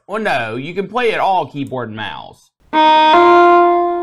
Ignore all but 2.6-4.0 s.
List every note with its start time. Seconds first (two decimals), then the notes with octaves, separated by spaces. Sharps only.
2.74 D#4
3.13 F4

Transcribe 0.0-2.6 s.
Well, no, you can play it all keyboard and mouse.